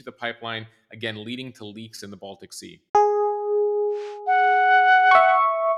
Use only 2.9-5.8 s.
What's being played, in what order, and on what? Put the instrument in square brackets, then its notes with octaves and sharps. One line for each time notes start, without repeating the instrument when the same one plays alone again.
[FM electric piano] G#4
[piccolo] F#5
[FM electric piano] E5 C#6